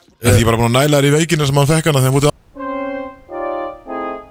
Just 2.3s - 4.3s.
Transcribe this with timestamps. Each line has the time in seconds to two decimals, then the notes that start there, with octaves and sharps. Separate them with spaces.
2.57 C4 C#4 C5
3.30 D#4 F4 G4 C#5 D5
3.87 A3 C4 D#4 E4 G#4